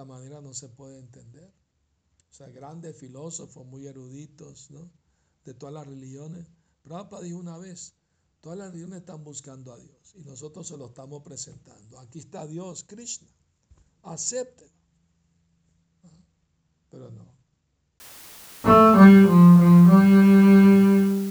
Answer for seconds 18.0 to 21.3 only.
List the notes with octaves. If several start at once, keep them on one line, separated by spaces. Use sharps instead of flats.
A3
G3
F3
F3
G3